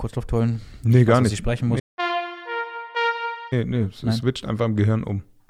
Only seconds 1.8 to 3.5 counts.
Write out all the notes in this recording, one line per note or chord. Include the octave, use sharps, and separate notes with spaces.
F4
A#4
A#4